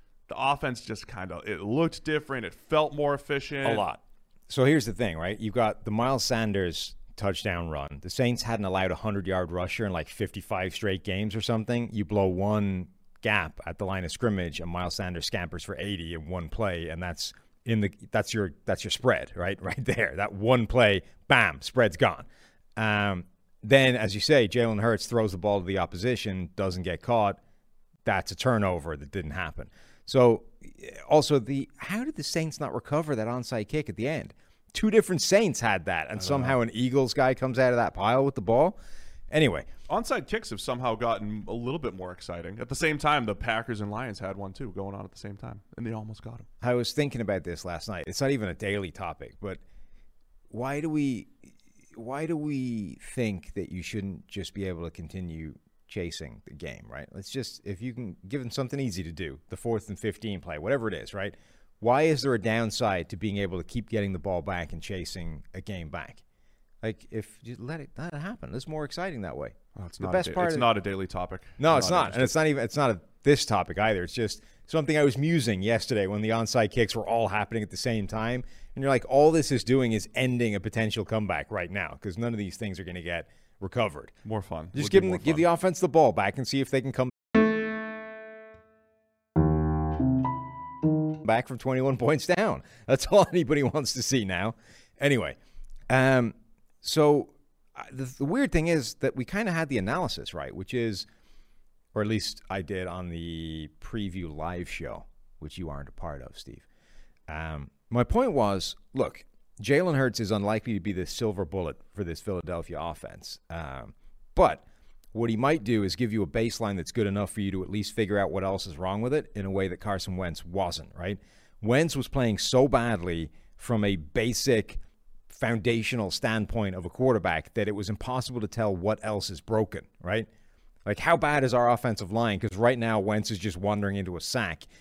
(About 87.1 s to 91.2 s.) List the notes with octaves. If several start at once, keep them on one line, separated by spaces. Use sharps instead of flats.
A3
D#2
C3
B5
D#3